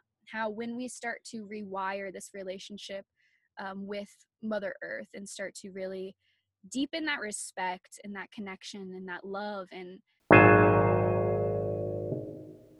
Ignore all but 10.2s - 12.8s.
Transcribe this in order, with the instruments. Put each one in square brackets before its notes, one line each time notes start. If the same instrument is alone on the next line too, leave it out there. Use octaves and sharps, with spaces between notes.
[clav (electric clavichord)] G#1 A#2 F#3 C5 G#5 A5